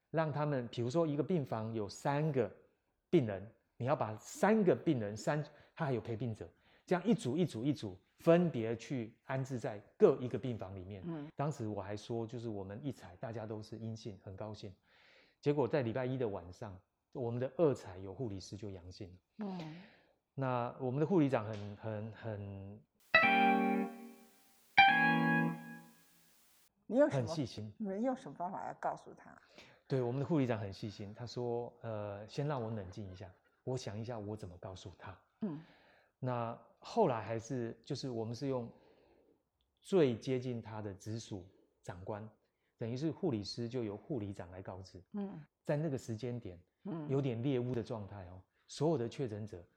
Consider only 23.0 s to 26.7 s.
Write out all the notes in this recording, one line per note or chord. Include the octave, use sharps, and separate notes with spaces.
E5
G3 A#3 C#4 G5
G5
E3 A#3 C#4 G#5